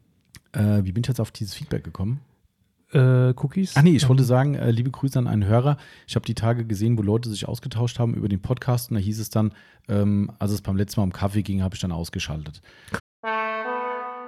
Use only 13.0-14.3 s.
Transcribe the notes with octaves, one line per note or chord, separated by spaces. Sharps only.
A3
B3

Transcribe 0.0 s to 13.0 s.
äh, wie bin ich jetzt auf dieses Feedback gekommen? äh, Cookies. Ach nee, ich wollte sagen, äh, liebe Grüße an einen Hörer. Ich habe die Tage gesehen, wo Leute sich ausgetauscht haben über den Podcast und da hieß es dann, ähm, als es beim letzten Mal um Kaffee ging, habe ich dann ausgeschaltet.